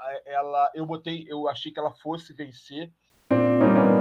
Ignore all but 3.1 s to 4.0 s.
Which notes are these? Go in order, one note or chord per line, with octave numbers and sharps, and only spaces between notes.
A#2 C4 D4
G3 A#3 C#4 D#4
B3 C#4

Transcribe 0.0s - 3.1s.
ela, eu botei, eu achei que ela fosse vencer,